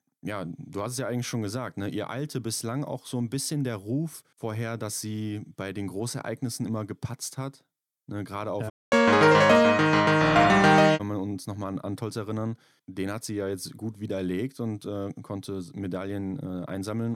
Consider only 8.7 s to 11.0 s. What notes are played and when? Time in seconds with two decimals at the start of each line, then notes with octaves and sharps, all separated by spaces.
8.92 A#3 C#5
9.07 G#2
9.13 G#4
9.21 D#3 A#4
9.31 G#2 C5
9.40 C#5
9.49 A#3 D#5
9.65 G#2
9.79 D#3
9.93 G#2
10.07 D#3
10.21 A#1
10.36 G#2 F5
10.50 G3
10.64 D#3 G5
10.78 D#5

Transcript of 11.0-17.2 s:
wenn wir uns nochmal an Antolz erinnern. Den hat sie ja jetzt gut widerlegt und äh, konnte Medaillen äh, einsammeln.